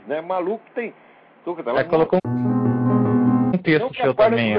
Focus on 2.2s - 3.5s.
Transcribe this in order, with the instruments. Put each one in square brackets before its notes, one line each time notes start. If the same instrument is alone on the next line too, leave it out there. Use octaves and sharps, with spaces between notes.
[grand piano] B2
G#3 C4
B2
G#3 C4
B2
G#3 C4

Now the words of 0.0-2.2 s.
né? Maluco tem Tá é, colocou